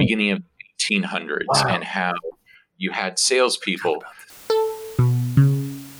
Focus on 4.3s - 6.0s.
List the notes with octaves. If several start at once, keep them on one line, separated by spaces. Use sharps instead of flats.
A4
B2
C#3